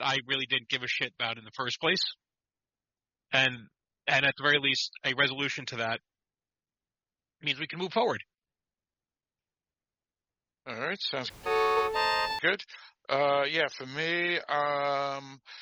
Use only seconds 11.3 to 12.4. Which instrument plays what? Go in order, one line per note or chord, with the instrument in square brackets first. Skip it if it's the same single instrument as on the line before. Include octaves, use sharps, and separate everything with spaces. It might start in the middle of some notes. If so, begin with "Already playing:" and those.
[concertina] F#4 C#5 D#6 [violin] A4
[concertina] C5 D#5 A#5 [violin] A5